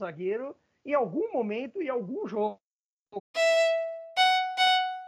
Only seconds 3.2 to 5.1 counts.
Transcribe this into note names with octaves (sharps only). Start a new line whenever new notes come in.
E5
F#5
F#5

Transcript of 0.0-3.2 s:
zagueiro em algum momento, em algum jogo.